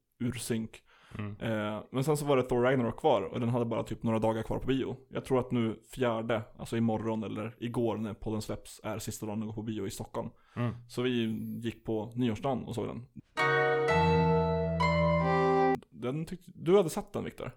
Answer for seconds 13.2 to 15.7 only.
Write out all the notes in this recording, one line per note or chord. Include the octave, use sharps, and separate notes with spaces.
C#3 D#4 F#4 A#4
F2 E3 E5 A5
E2
D5 B5 C6
C4 G4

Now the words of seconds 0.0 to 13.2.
ur synk. Mm. Eh, men sen så var det Thor Ragnarok kvar och den hade bara typ några dagar kvar på bio. Jag tror att nu fjärde, alltså imorgon eller igår när podden släpps, är sista dagen den går på bio i Stockholm. Mm. Så vi gick på nyårsdagen och såg den.